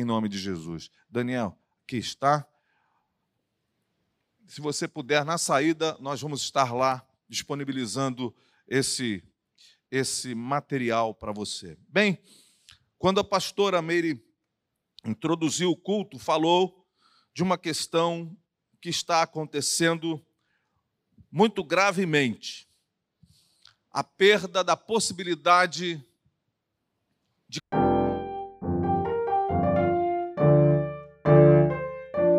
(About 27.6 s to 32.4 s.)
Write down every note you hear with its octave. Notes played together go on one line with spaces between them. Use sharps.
F1 F2 C3 G3 D4 G4 G5
G1 F2 F3
G4 G5
A#4 A#5
G4 G5
G1 F2 F3 F5
D5
F4 F5
D2 D3 F3 D5
D2 D3 F3 D5
C5
F3 D4 D5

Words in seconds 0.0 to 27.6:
nome de Jesus. Daniel, aqui está. Se você puder, na saída, nós vamos estar lá disponibilizando esse, esse material para você. Bem, quando a pastora Meire introduziu o culto, falou de uma questão que está acontecendo muito gravemente a perda da possibilidade de